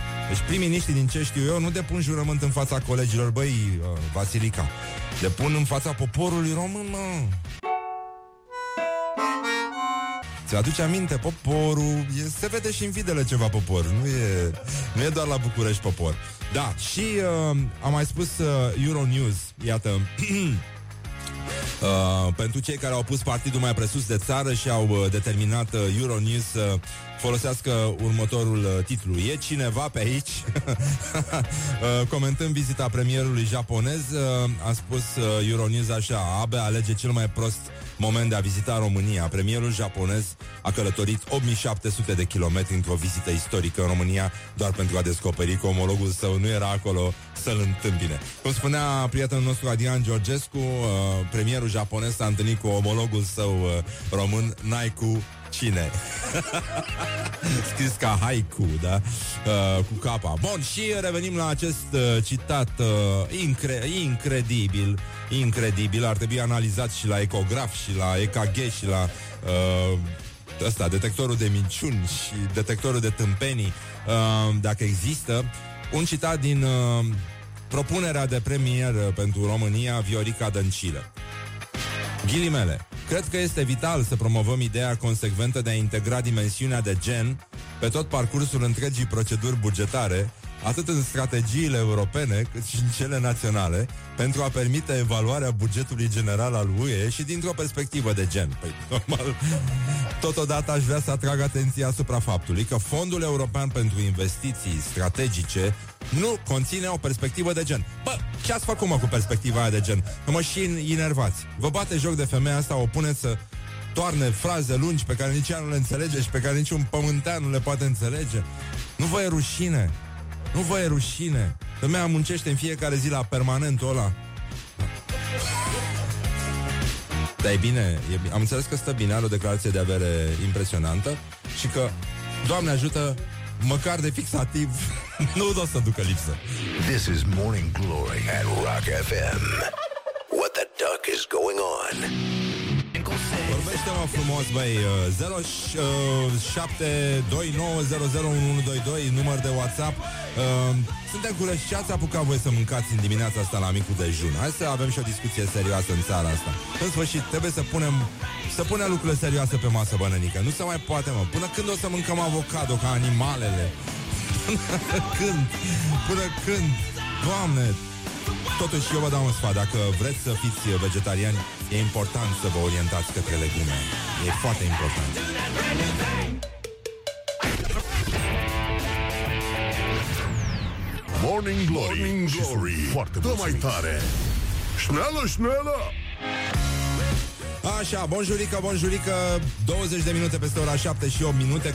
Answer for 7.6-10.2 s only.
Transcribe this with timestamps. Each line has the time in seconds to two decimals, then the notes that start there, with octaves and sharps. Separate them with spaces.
7.63 F#4 A4 F#5
8.49 B4
8.77 E4
9.17 C4 C#4 A4 D#5 E5
9.43 A#3 A#5
9.71 C4 F#5